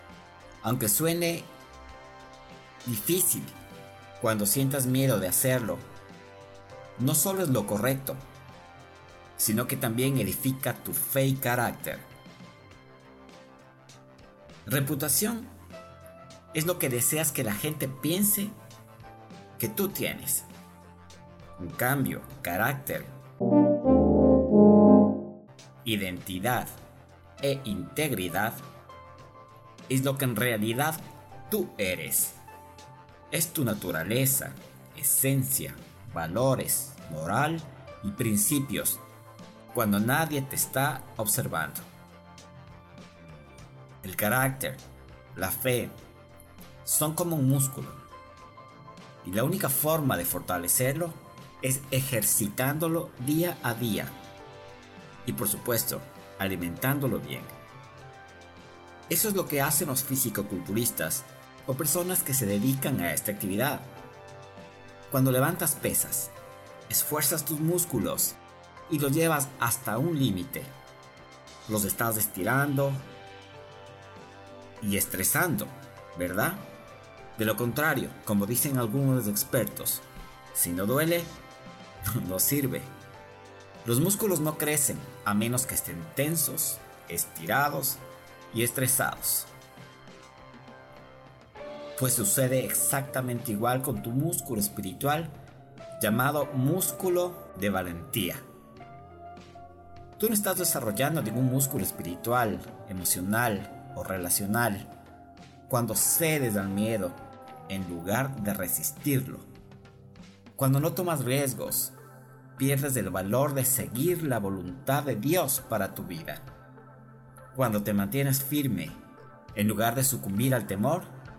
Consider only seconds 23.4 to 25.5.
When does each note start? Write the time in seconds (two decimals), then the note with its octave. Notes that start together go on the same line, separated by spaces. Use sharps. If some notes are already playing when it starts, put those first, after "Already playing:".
Already playing: B2 G3 A#3
23.51 D4
23.84 D#2 D3 F3 G#3 C4
24.17 C4
24.51 G2 D3 F3 G#3
24.85 C4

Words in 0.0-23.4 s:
aunque suene difícil cuando sientas miedo de hacerlo, no solo es lo correcto, sino que también edifica tu fe y carácter. Reputación es lo que deseas que la gente piense que tú tienes. En cambio, carácter,